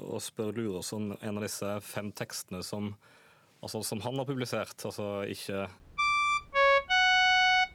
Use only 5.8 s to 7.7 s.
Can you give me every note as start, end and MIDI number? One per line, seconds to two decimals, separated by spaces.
5.98 6.37 86
6.54 6.77 73
6.89 7.63 78